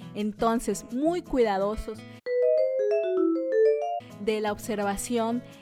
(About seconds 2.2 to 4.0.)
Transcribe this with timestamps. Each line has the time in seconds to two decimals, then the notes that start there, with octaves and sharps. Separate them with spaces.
2.26 B4
2.42 D#5
2.58 C5
2.79 G#4
2.91 E5
3.03 F#4
3.17 E4
3.35 C5
3.52 A4
3.65 D5
3.82 F5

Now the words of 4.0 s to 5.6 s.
de la observación